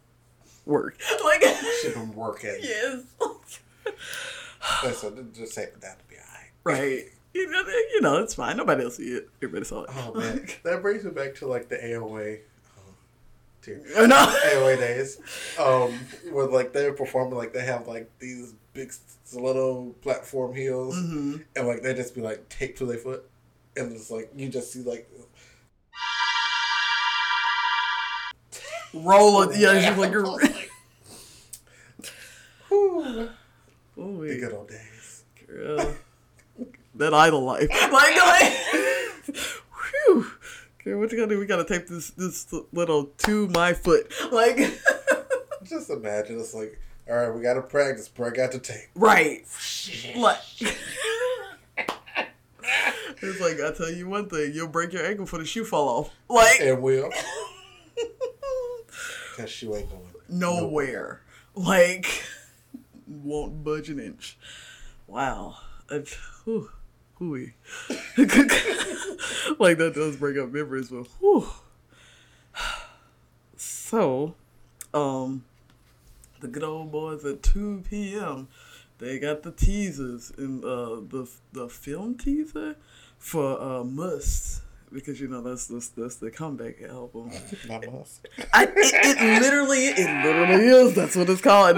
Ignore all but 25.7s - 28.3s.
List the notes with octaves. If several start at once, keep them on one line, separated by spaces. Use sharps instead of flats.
A#5 B5 D6 F6 G6 G#6